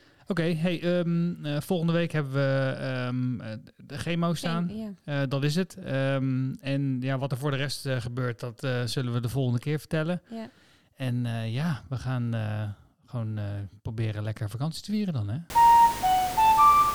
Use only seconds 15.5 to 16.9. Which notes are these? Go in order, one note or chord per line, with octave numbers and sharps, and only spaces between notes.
A#5
F#5
A5
D6